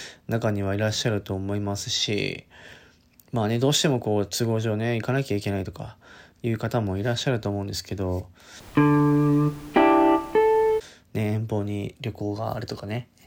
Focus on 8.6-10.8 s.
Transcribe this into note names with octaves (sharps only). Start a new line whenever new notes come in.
D3
D4 E4 G4
A4